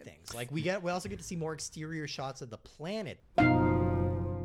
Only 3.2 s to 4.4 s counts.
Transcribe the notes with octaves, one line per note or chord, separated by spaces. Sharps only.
F#1 B2 F3 D#4 F5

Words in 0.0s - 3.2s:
things like we get we also get to see more exterior shots of the planet